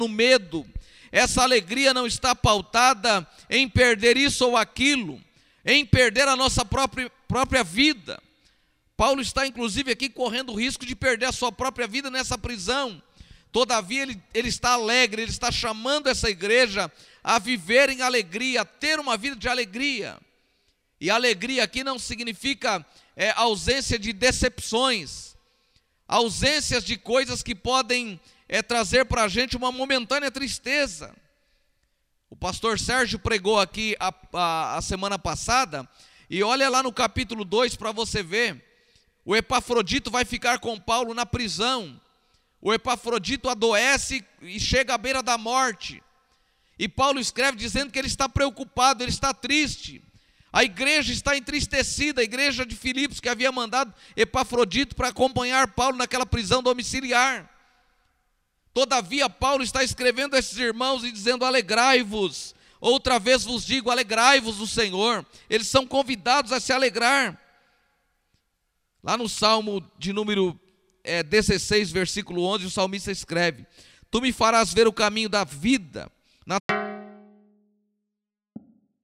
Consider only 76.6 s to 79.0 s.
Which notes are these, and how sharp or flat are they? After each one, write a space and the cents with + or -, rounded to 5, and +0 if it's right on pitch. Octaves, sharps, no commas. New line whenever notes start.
G#3 +0 F#4 +40 F5 -40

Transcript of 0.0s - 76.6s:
no medo. Essa alegria não está pautada em perder isso ou aquilo, em perder a nossa própria, própria vida. Paulo está, inclusive, aqui correndo o risco de perder a sua própria vida nessa prisão. Todavia, ele, ele está alegre, ele está chamando essa igreja a viver em alegria, a ter uma vida de alegria. E alegria aqui não significa é, ausência de decepções, ausências de coisas que podem é, trazer para a gente uma momentânea tristeza. O pastor Sérgio pregou aqui a, a, a semana passada, e olha lá no capítulo 2 para você ver. O Epafrodito vai ficar com Paulo na prisão. O Epafrodito adoece e chega à beira da morte. E Paulo escreve dizendo que ele está preocupado, ele está triste. A igreja está entristecida, a igreja de Filipos, que havia mandado Epafrodito para acompanhar Paulo naquela prisão domiciliar. Todavia, Paulo está escrevendo a esses irmãos e dizendo: Alegrai-vos. Outra vez vos digo: alegrai-vos do Senhor. Eles são convidados a se alegrar. Lá no Salmo de número é, 16, versículo 11, o salmista escreve: Tu me farás ver o caminho da vida, na